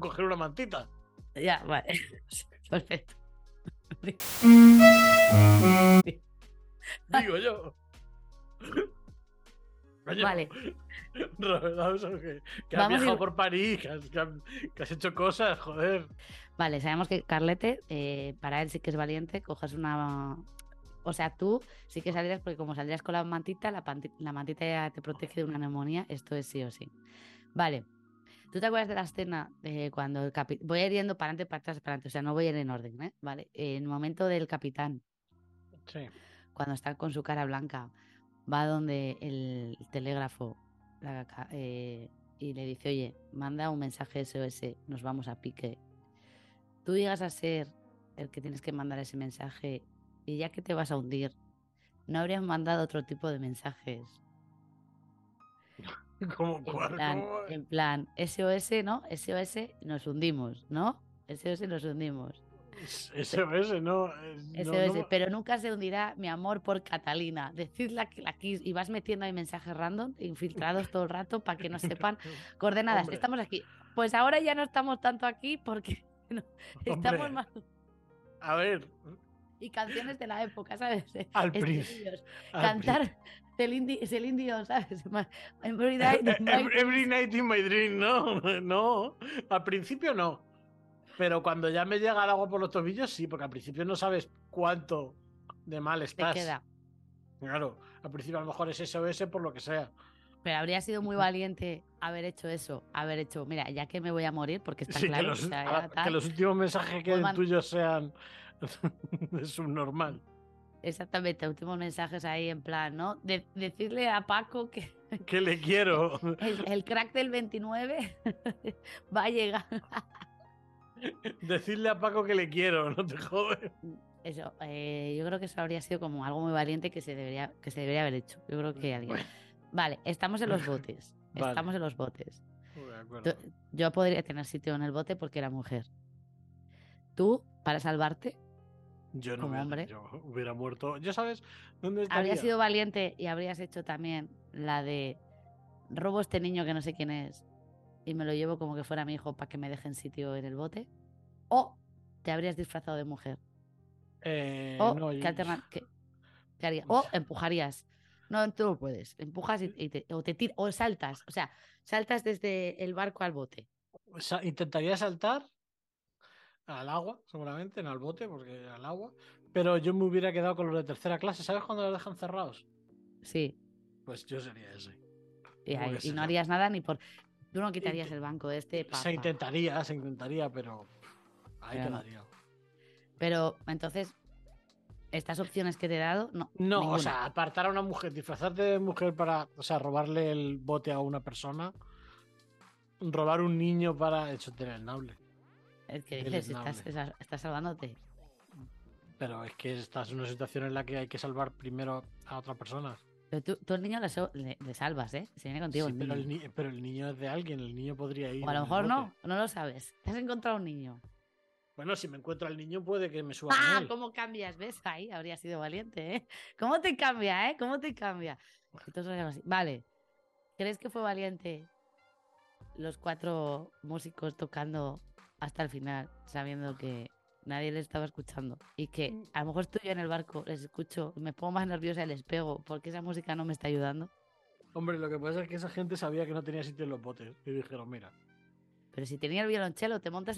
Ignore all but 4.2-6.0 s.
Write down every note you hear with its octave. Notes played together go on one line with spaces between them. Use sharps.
A#3
E5
G#2
F#3